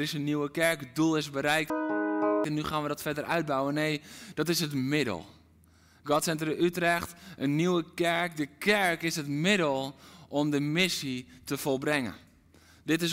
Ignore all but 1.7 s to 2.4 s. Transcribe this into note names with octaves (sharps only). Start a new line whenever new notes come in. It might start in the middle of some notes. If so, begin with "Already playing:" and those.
Already playing: D#4 B4
G#3
G#3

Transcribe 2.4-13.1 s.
en nu gaan we dat verder uitbouwen. Nee, dat is het middel. God Center Utrecht, een nieuwe kerk. De kerk is het middel om de missie te volbrengen. Dit is